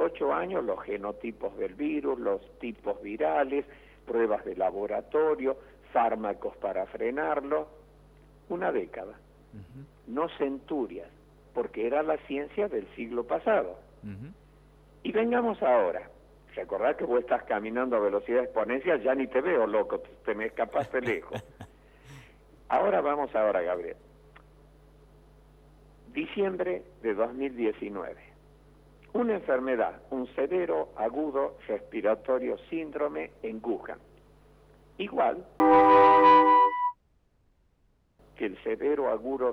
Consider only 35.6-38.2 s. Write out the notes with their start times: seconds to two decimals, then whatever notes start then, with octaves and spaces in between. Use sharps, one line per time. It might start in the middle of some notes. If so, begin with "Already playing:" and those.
Already playing: D#4 G4 B4
35.71 B5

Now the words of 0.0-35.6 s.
ocho años los genotipos del virus, los tipos virales, pruebas de laboratorio, fármacos para frenarlo, una década, no centurias, porque era la ciencia del siglo pasado. Y vengamos ahora. Recordad que vos estás caminando a velocidad exponencial, ya ni te veo, loco, te me escapaste lejos. Ahora vamos ahora, Gabriel. Diciembre de 2019. Una enfermedad, un severo agudo respiratorio síndrome en Wuhan. Igual